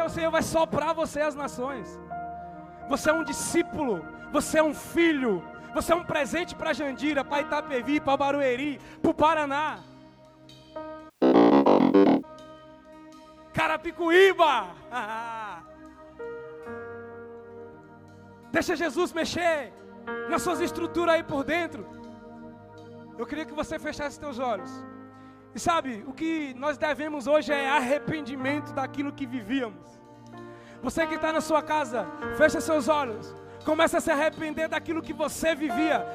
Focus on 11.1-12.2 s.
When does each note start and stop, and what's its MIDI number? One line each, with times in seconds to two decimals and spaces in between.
11.22 11.32 36
11.34 11.51 34
11.51 11.60 37
11.65 11.77 31
11.79 11.89 29
11.93 12.05 43
12.05 12.15 27